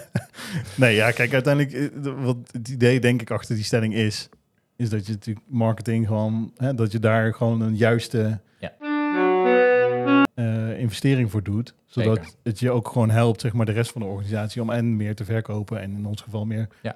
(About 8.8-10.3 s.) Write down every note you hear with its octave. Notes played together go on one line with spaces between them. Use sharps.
D4
F#3
B3
B2
C#4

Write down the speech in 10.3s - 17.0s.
eh, investering voor doet. Zodat Zeker. het je ook gewoon helpt, zeg maar, de rest van de organisatie... om en meer te verkopen en in ons geval meer Ja.